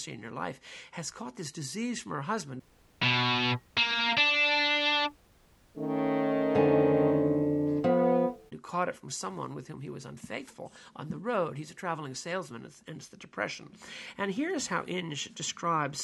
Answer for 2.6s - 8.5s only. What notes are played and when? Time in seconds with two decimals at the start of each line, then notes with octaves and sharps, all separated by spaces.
3.03 B2
3.78 A#3
4.17 D4
5.77 D#3 A3 C#4
6.55 F2 D3 G#5
7.84 F3 B3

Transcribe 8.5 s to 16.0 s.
who caught it from someone with whom he was unfaithful on the road. He's a traveling salesman, and it's the depression. And here's how Inge describes